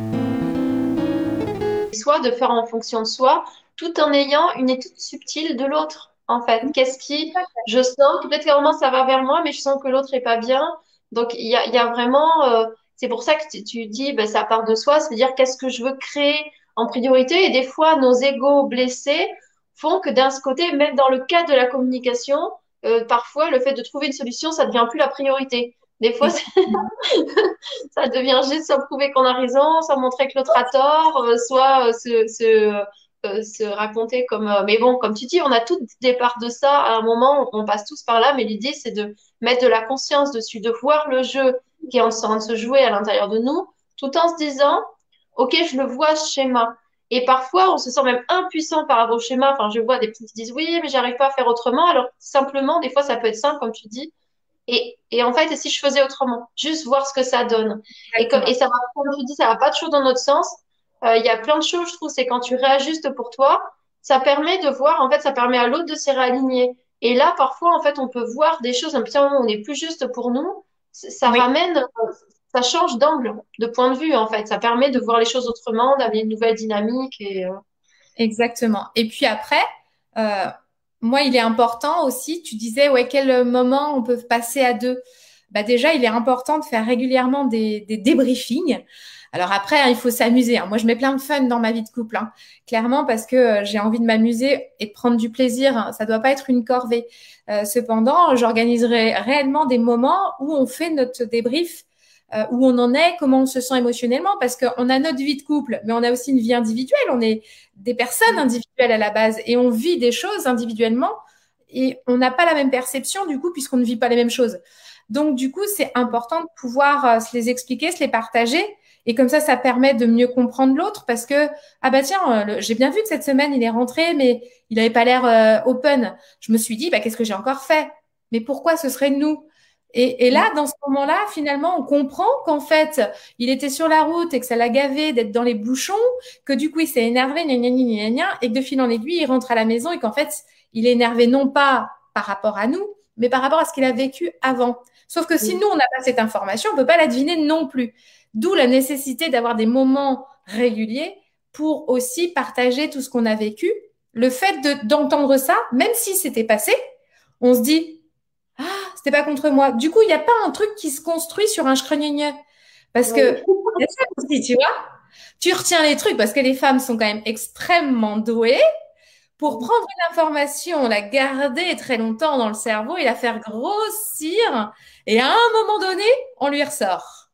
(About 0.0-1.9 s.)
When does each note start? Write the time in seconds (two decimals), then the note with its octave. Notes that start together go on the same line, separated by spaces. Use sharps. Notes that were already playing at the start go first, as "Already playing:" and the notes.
Already playing: A2
0.13 E3 A#3 C4
0.41 E3
0.55 C4 D4
0.69 A2
0.97 E3 C#4 D#4
1.26 A2
1.40 A4
1.47 G#4
1.54 E3 G4
1.61 F#4 G#4